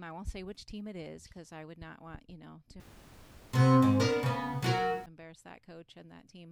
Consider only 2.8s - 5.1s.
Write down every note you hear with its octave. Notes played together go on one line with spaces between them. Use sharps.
C3 B3
G#2
B3 D4 A#4
C#3 B3
F#3 F#4 A#4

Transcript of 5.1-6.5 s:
embarrass that coach and that team.